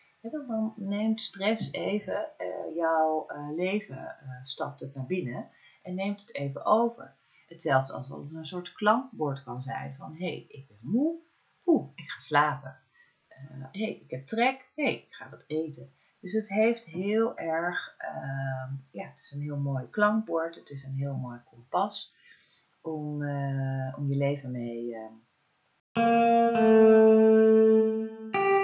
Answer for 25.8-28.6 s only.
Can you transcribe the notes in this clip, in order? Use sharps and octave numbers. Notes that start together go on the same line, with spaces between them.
A#3
A3
G4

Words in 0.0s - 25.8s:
En dan neemt stress even jouw leven, stapt het naar binnen en neemt het even over. Hetzelfde als dat het een soort klankbord kan zijn van hé, hey, ik ben moe, oeh, ik ga slapen. Hé, uh, hey, ik heb trek, hé, hey, ik ga wat eten. Dus het heeft heel erg, uh, ja, het is een heel mooi klankbord, het is een heel mooi kompas om, uh, om je leven mee, ehm,